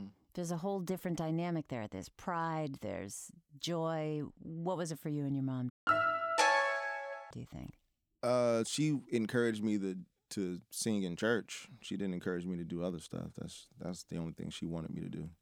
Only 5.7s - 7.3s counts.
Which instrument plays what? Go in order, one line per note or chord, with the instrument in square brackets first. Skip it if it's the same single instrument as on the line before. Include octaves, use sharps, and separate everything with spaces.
[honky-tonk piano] E5 E6 F6
[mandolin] C#5 G#5 A5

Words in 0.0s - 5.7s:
there's a whole different dynamic there. There's pride. There's joy. What was it for you and your mom?